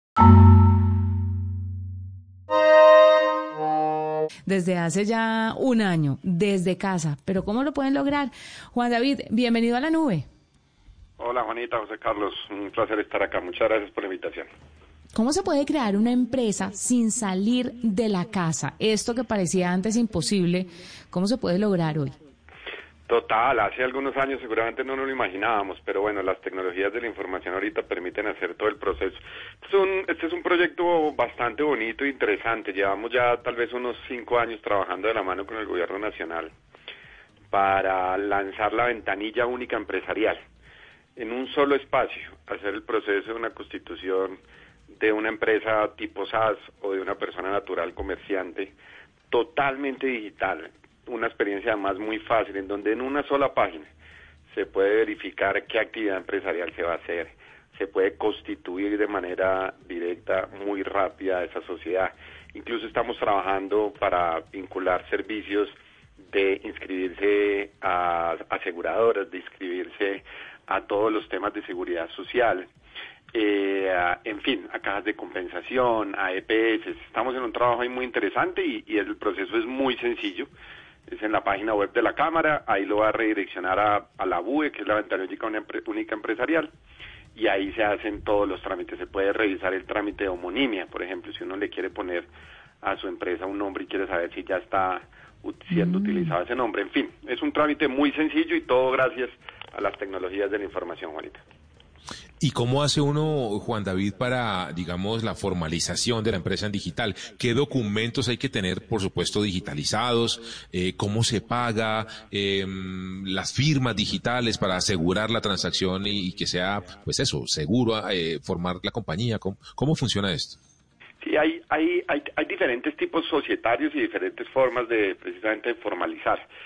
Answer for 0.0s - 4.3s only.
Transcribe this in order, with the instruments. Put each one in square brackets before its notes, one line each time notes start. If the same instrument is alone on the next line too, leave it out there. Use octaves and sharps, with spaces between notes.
[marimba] F#2 G#3 A#3 A5 E6
[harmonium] D#4 C5 D#5 A#5
D#3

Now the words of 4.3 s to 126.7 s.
desde hace ya un año, desde casa. Pero ¿cómo lo pueden lograr? Juan David, bienvenido a la nube. Hola Juanita, José Carlos, un placer estar acá. Muchas gracias por la invitación. ¿Cómo se puede crear una empresa sin salir de la casa? Esto que parecía antes imposible, ¿cómo se puede lograr hoy? Total, hace algunos años seguramente no nos lo imaginábamos, pero bueno, las tecnologías de la información ahorita permiten hacer todo el proceso. Este es un, este es un proyecto bastante bonito e interesante. Llevamos ya tal vez unos cinco años trabajando de la mano con el gobierno nacional para lanzar la ventanilla única empresarial en un solo espacio, hacer el proceso de una constitución de una empresa tipo SaaS o de una persona natural comerciante totalmente digital, una experiencia además muy fácil, en donde en una sola página se puede verificar qué actividad empresarial se va a hacer, se puede constituir de manera directa, muy rápida esa sociedad. Incluso estamos trabajando para vincular servicios de inscribirse a aseguradoras, de inscribirse a todos los temas de seguridad social, eh, en fin, a cajas de compensación, a EPS. Estamos en un trabajo ahí muy interesante y, y el proceso es muy sencillo es en la página web de la Cámara, ahí lo va a redireccionar a, la BUE, que es la ventana única, única empresarial, y ahí se hacen todos los trámites. Se puede revisar el trámite de homonimia, por ejemplo, si uno le quiere poner a su empresa un nombre y quiere saber si ya está siendo utilizado ese nombre. En fin, es un trámite muy sencillo y todo gracias a las tecnologías de la información, Juanita. ¿Y cómo hace uno, Juan David, para, digamos, la formalización de la empresa en digital? ¿Qué documentos hay que tener, por supuesto, digitalizados? Eh, ¿Cómo se paga? Eh, las firmas digitales para asegurar la transacción y, que sea, pues eso, seguro eh, formar la compañía. ¿Cómo, ¿Cómo funciona esto? Sí, hay, hay, hay, hay diferentes tipos societarios y diferentes formas de precisamente formalizar.